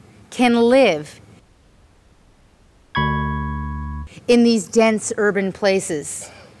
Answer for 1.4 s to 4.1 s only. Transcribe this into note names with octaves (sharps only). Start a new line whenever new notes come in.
D2 B5 C#6 G#6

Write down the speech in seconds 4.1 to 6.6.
in these dense urban places.